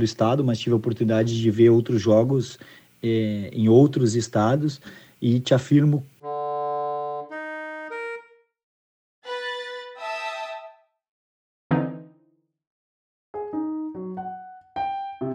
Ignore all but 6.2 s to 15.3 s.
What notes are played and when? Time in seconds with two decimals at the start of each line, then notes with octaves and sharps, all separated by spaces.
6.22 D3
7.31 D#4
7.91 A#4
9.25 B4 A6
9.98 E5 G5 A5 D#6 E6
11.71 D3 E3 C4 D#4
13.34 G#4
13.53 D#4
13.95 F#3
14.17 F#5
14.76 G5
15.21 C3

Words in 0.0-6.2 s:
estado, mas tive a oportunidade de ver outros jogos eh, em outros estados e te afirmo